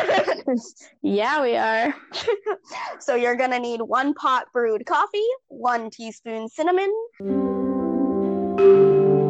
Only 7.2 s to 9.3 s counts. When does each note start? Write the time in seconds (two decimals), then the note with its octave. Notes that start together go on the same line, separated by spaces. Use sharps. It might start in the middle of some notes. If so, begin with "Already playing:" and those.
Already playing: G3
7.29 C4
7.45 B4
7.62 C4
7.78 E4
7.94 C4
8.10 G3
8.26 F4
8.42 F4
8.58 G3 G4
8.74 D3
8.90 G3
9.06 D3